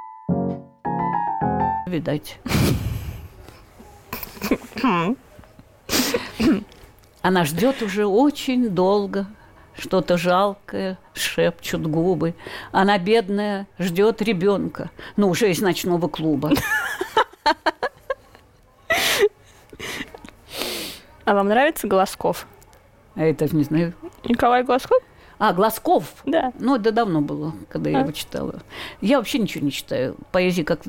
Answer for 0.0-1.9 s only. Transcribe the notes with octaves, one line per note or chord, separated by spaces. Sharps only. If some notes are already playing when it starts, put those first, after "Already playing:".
Already playing: A5 B5
F#2 C#3 F#3 A#3
C#3 F3 A#3 G#5 A#5
A5 B5
G#5 A#5
G5 A5
E2 B2 G#3 C4 F#5 G#5
G5 A5